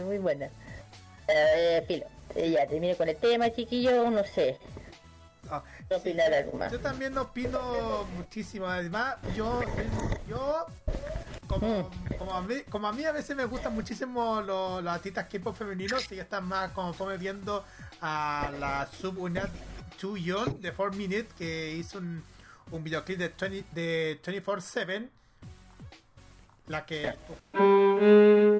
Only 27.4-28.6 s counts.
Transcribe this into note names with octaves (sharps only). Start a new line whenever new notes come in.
G3
G#3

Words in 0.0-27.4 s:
muy buena. Eh, filo, ya termino con el tema, chiquillos, no sé. Ah, no más. Yo también no opino muchísimo. Además, yo, yo como, mm. como, a mí, como a mí a veces me gustan muchísimo los, los artistas K-pop femeninos y ya están más conforme viendo a la subunidad Young de 4 Minutes que hizo un, un videoclip de, 20, de 24-7 la que